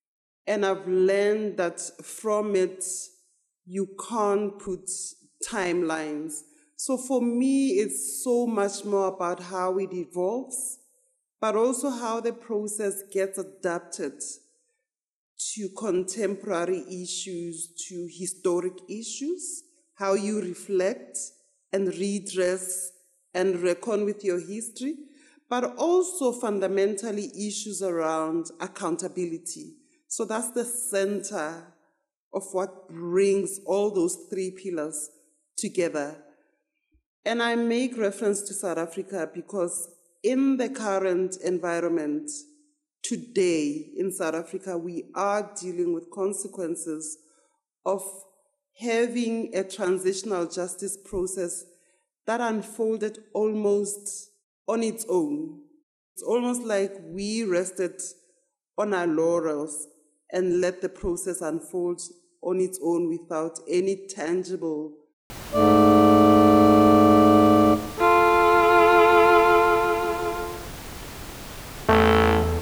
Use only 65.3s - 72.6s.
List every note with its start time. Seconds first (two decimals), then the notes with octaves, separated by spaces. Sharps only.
65.54 G#2 A3 D5
67.99 F4 A4
71.89 A1 E2 A3 A4